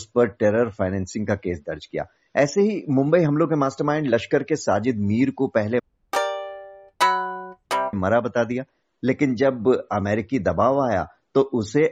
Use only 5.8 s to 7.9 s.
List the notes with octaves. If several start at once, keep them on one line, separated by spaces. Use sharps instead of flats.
G4 A#4 D5
F#3 F#5 B5
C3 G3